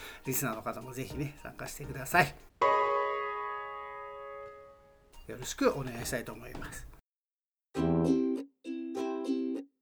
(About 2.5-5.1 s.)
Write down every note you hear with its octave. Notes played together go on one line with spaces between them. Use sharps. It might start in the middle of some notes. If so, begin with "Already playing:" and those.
G#4 C#5 D#5 B5 C#6